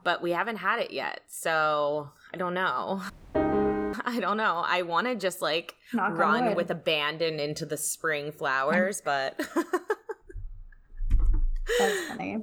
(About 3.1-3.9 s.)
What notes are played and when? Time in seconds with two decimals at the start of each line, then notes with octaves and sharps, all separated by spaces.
3.35 C#2 D#4 G4
3.52 G#3